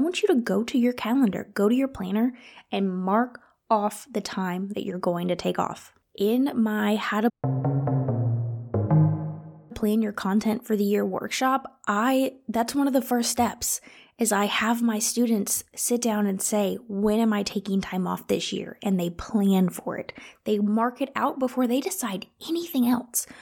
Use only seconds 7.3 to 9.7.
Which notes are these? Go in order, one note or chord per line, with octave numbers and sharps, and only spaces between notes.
C3
C#3
C3
A#2
G#2
D#3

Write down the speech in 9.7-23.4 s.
plan your content for the year workshop, I that's one of the first steps is I have my students sit down and say, when am I taking time off this year? And they plan for it. They mark it out before they decide anything else